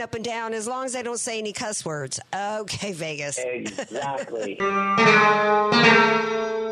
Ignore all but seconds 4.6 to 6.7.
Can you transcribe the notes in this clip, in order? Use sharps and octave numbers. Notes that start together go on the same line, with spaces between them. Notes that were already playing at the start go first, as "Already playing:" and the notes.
Already playing: G3
A3
G#3
A#3
A3